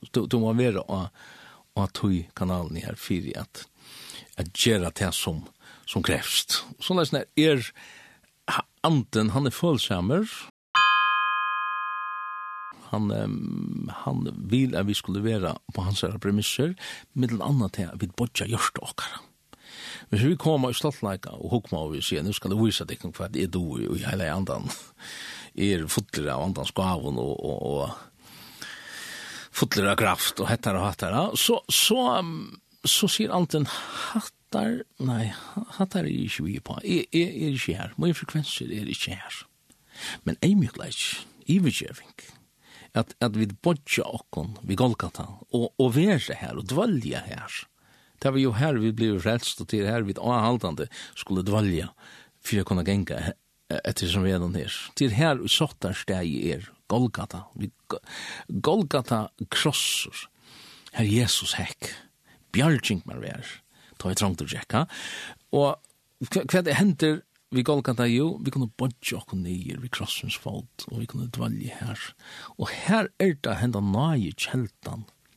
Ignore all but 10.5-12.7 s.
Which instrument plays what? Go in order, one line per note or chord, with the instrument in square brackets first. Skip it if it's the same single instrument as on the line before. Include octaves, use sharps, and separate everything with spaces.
[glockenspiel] C6 D#6 F6 G#6 D#7 G7